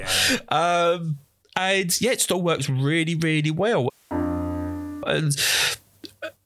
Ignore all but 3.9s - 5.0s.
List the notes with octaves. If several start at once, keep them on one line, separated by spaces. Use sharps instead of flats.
F2 D4